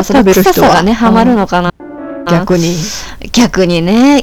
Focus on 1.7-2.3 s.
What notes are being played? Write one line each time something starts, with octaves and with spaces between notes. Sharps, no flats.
D4 F4
C#4 E4